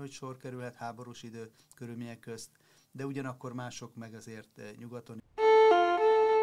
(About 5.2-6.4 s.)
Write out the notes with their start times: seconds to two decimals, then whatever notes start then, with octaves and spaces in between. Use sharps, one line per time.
5.39 A4
5.71 F4
6.01 A4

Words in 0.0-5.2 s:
hogy sor kerülhet háborús idő körülmények közt, de ugyanakkor mások meg azért nyugaton